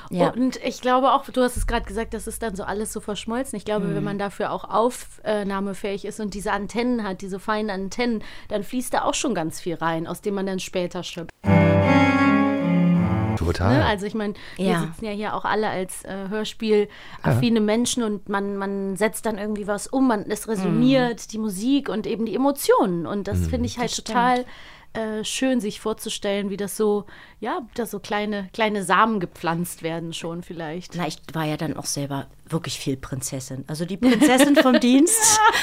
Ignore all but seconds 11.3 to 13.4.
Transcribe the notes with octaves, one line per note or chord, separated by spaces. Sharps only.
G2 E3
C4 C#4
G#3
F3
F#2 A2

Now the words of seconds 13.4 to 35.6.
Total. Ne? Also ich meine, wir Ja. sitzen ja hier auch alle als äh, Hörspiel-affine Menschen und man, man setzt dann irgendwie was um, man, es resoniert, die Musik und eben die Emotionen. Und das finde ich halt Das total äh, schön, sich vorzustellen, wie das so, ja, da so kleine, kleine Samen gepflanzt werden schon vielleicht. Na, ich war ja dann auch selber wirklich viel Prinzessin. Also die Prinzessin vom Dienst.